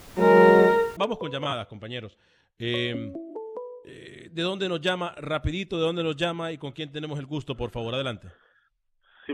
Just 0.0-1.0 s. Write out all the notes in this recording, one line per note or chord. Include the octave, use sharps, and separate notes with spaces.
F#3 G#3 A#4